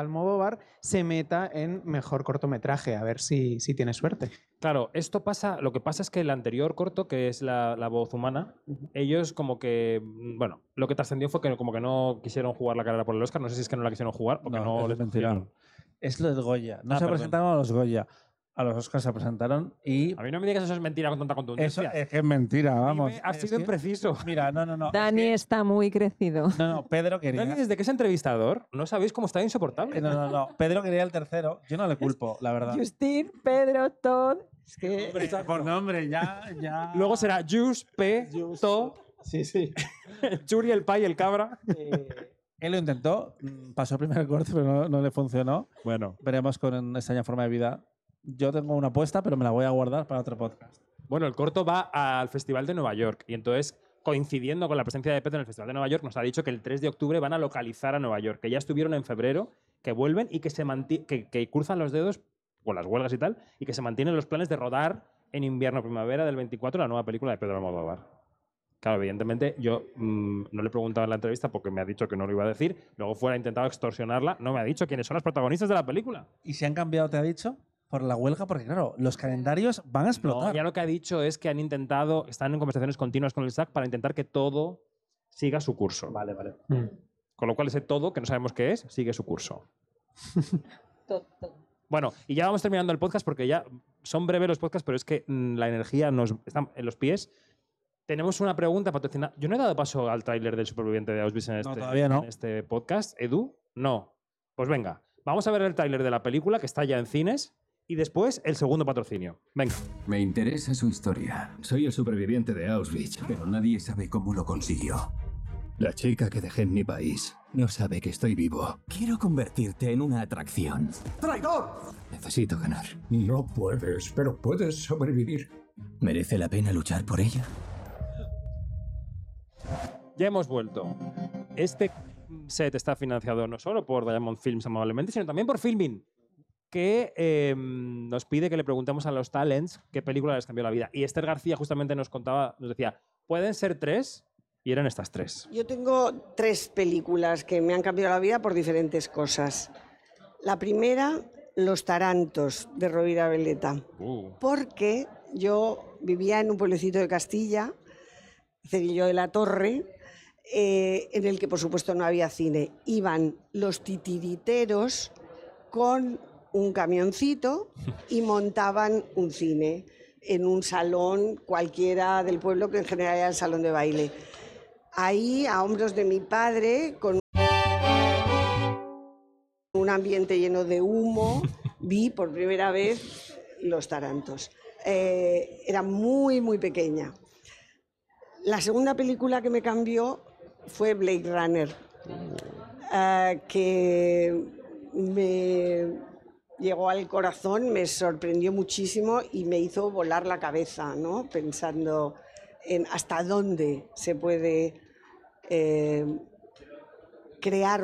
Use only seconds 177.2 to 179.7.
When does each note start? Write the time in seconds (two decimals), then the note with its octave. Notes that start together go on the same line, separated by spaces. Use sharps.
177.35 F#2 G4 D5 A5
177.51 F#2
177.65 F#2
177.80 A3 C#4 G4 D5 G5
178.26 F#2 C#4 G4 B4
178.41 G2
178.56 A2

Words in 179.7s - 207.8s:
un ambiente lleno de humo, vi por primera vez los tarantos. Eh, era muy, muy pequeña. La segunda película que me cambió fue Blade Runner, eh, que me llegó al corazón, me sorprendió muchísimo y me hizo volar la cabeza, ¿no? pensando en hasta dónde se puede eh, crear